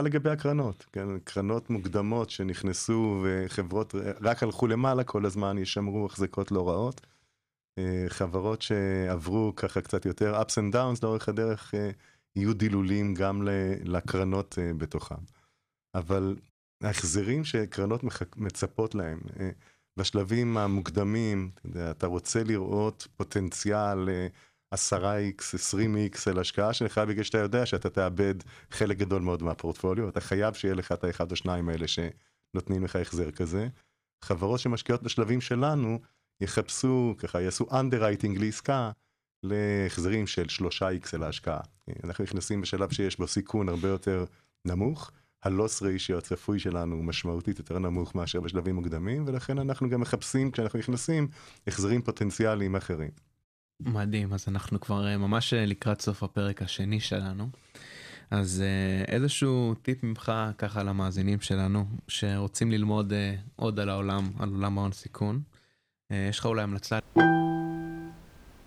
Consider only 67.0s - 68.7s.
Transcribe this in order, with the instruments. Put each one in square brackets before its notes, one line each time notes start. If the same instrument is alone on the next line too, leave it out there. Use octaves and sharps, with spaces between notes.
[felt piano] E3 G5 G6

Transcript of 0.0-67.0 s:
לגבי הקרנות, כן, קרנות מוקדמות שנכנסו וחברות רק הלכו למעלה כל הזמן ישמרו החזקות לא רעות. אה, חברות שעברו ככה קצת יותר ups and downs לאורך הדרך אה, יהיו דילולים גם לקרנות אה, בתוכם. אבל ההחזרים שקרנות מצפות להם בשלבים המוקדמים, אתה, יודע, אתה רוצה לראות פוטנציאל 10x, 20x על השקעה שלך בגלל שאתה יודע שאתה תאבד חלק גדול מאוד מהפורטפוליו, אתה חייב שיהיה לך את האחד או שניים האלה שנותנים לך החזר כזה. חברות שמשקיעות בשלבים שלנו, יחפשו ככה יעשו underwriting לעסקה להחזרים של 3x על ההשקעה. אנחנו נכנסים בשלב שיש בו סיכון הרבה יותר נמוך. הלוס ריישיו הצפוי שלנו הוא משמעותית יותר נמוך מאשר בשלבים מוקדמים ולכן אנחנו גם מחפשים כשאנחנו נכנסים החזרים פוטנציאליים אחרים. מדהים אז אנחנו כבר אה, ממש אה, לקראת סוף הפרק השני שלנו. אז אה, איזשהו טיפ ממך ככה למאזינים שלנו שרוצים ללמוד עוד על העולם על עולם ההון סיכון. אה, יש לך אולי המלצה